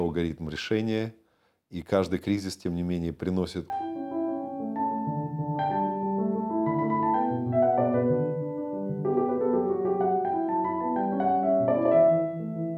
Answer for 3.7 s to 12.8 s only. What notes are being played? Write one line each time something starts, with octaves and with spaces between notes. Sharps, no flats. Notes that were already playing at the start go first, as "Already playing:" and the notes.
Already playing: G5
E4
C#4
E4
C#4
C#4
A3
C#4 A5
A3
D3
D3
D3
D4 G5
G3 A5
G3
G3
A3
A3
E4
D3 B5
B5
A3
B5
E4 A5
B3 G5
B2
B2
E5
B3 F#5
B2 D5
B2 B4
D3
D3
D4
D4
G3
D3
B3 G4
B3 G4
B4
B3 A4
F#3 G4
F#3 F#4
F#4
F#3 G4
F#3 F#5
F#3
G5
E4
F#3 A5
E4 B5
B3 A5
G3 G5
C#4
F#5
G3
C#4 E5
B2
D5
E4
D5
E3 E5
E3
E3
A3
E3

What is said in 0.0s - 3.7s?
алгоритм решения, и каждый кризис, тем не менее, приносит